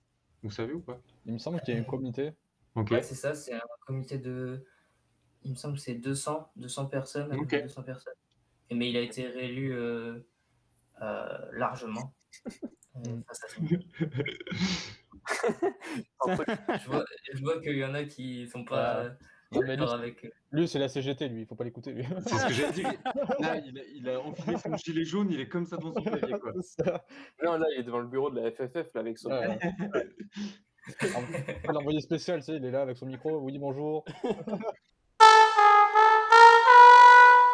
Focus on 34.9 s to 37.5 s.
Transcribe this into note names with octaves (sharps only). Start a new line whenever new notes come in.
A4
G#4
A4
A#4
B4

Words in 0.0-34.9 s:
Vous savez ou pas? Il me semble qu'il y a un comité. Ok. Ouais, c'est ça, c'est un comité de. Il me semble que c'est 200, 200 personnes, à peu Ok. près 200 personnes. Et, mais il a été réélu euh, euh, largement. Euh, face à ça. je vois, je vois qu'il y en a qui sont pas euh, Non, mais lui, d'accord avec. lui, c'est la CGT, lui. Il faut pas l'écouter, lui. C'est ce que j'ai dit. Là, il a, il a enfilé son gilet jaune, il est comme ça dans son clavier, quoi. Non, là, il est devant le bureau de la FFF là, avec son. Ouais. L'envoyé spécial, tu sais, il est là avec son micro. Oui, bonjour.